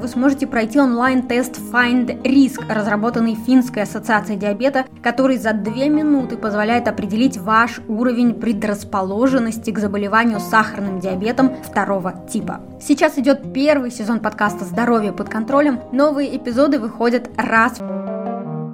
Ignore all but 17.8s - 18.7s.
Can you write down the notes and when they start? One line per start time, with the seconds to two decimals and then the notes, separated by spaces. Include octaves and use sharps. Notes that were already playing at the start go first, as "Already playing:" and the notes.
Already playing: G3
17.88 F#3
18.07 A3
18.26 A#3
18.44 D#3